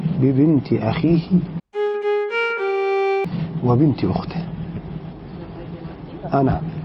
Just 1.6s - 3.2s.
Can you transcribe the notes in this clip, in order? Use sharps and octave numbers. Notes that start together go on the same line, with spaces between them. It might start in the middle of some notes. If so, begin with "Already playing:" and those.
G#4
G#4
A#4
G4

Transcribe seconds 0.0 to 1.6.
ببنت أخيه